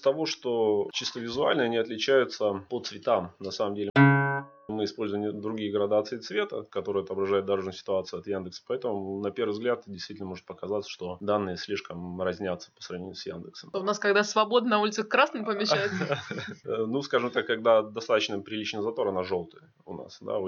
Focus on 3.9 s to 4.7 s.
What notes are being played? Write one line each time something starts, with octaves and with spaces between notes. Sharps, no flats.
C#3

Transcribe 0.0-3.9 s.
того, что чисто визуально они отличаются по цветам. На самом деле